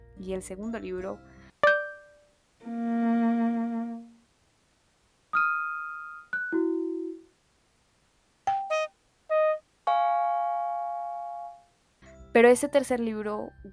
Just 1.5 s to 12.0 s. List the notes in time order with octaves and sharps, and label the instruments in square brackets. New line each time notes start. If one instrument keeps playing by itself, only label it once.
[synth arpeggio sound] D5 G6
[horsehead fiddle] A#3
[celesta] D#6 F6 D#7
F#6
E4 F#4
[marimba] G5
[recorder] D#5
[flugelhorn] D#5
[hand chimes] F5 G#5 C#6